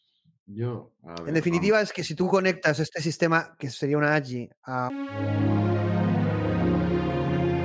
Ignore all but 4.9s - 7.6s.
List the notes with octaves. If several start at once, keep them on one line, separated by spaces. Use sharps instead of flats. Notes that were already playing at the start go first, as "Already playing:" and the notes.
Already playing: C#4
G#2 D#3
G#2 F3 F4
G#2 F3 D#4
G#2 D#3 B3
D#2 C#3 F3 D#4
D#2 C#3 F3 F4
D#2 C#3 F3
F2 C#3 F3 F4